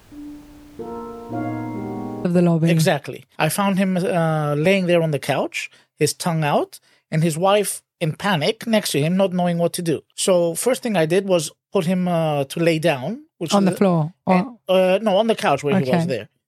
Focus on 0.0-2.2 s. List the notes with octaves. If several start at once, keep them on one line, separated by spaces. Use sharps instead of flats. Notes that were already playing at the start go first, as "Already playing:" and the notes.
D4
A#3 F4 A4 A#4
A#2 B3 D#4 F4 C#5 F5
G#3 F#4 G4
G#3 B3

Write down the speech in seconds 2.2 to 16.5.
of the lobby. Exactly. I found him uh, laying there on the couch, his tongue out, and his wife in panic next to him, not knowing what to do. So first thing I did was put him uh, to lay down, which on the is- floor. Or, and, uh, no, on the couch where he was there,